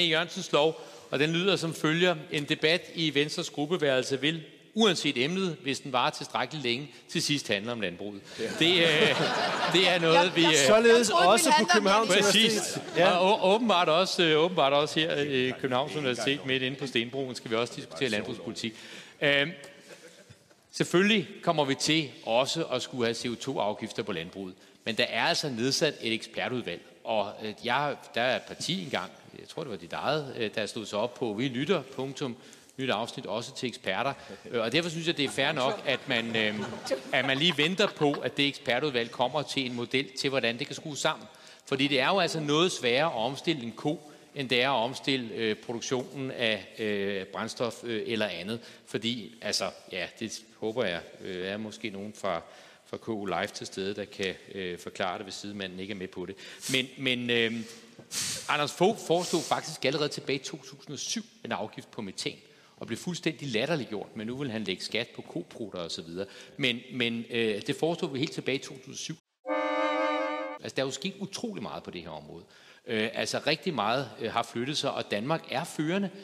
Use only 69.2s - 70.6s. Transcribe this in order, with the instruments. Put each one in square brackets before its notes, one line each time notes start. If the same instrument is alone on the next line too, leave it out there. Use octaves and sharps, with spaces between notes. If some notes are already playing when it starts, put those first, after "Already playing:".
[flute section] D4 D#4 C5 F#5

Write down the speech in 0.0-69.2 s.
Jørgensens lov, og den lyder som følger. En debat i Venstres gruppeværelse vil, uanset emnet, hvis den varer tilstrækkeligt længe, til sidst handle om landbruget. Ja. Det, øh, det er noget, jeg, vi... Øh, Således også på Københavns Præcis. Ja. Og åbenbart også, øh, åbenbart også her i øh, Københavns Universitet, midt inde på Stenbroen, skal vi også diskutere landbrugspolitik. Øh, selvfølgelig kommer vi til også at skulle have CO2-afgifter på landbruget. Men der er altså nedsat et ekspertudvalg, og øh, jeg, der er et parti engang, jeg tror det var dit eget, øh, der stod sig op på, vi lytter, punktum, nyt afsnit også til eksperter. Øh, og derfor synes jeg, det er fair nok, at man, øh, at man lige venter på, at det ekspertudvalg kommer til en model til, hvordan det kan skrues sammen. Fordi det er jo altså noget sværere at omstille en ko, end det er at omstille øh, produktionen af øh, brændstof øh, eller andet. Fordi, altså, ja, det håber jeg, øh, er måske nogen fra, fra KU Live til stede, der kan øh, forklare det, hvis sidemanden ikke er med på det. Men, men øh, Anders Fogh foreslog faktisk allerede tilbage i 2007 en afgift på metan og blev fuldstændig latterliggjort, men nu vil han lægge skat på koprutter og så videre. Men, men øh, det forestod vi helt tilbage i 2007.